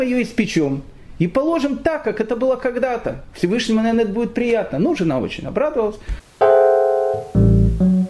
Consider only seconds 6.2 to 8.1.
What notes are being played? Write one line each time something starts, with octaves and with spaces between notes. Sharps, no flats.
G#4 A4 C5 E5 F#5 G5
A1 G3
F#3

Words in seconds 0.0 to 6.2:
мы ее испечем. И положим так, как это было когда-то. Всевышнему, наверное, это будет приятно. Ну, жена очень обрадовалась.